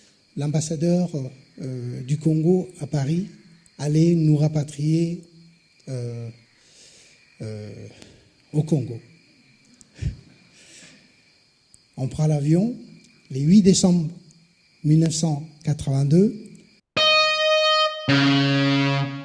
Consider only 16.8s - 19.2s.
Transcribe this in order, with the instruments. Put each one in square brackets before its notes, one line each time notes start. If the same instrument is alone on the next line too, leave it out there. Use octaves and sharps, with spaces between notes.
[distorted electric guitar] D#5
C#3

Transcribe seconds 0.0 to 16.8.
l'ambassadeur euh, du Congo à Paris allait nous rapatrier au Congo. On prend l'avion, le 8 décembre 1982,